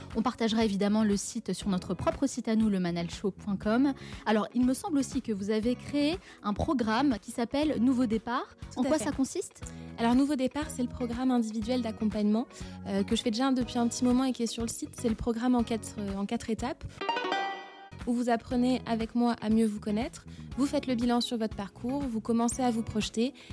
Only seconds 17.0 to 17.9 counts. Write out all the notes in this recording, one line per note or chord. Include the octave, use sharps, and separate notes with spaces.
G4
A#5
B4
F#4
G4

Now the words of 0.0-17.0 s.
On partagera évidemment le site sur notre propre site à nous, le manalshow.com. Alors, il me semble aussi que vous avez créé un programme qui s'appelle Nouveau Départ. en quoi ça consiste? Alors, Nouveau Départ, c'est le programme individuel d'accompagnement euh, que je fais déjà depuis un petit moment et qui est sur le site. C'est le programme en quatre, euh, en quatre étapes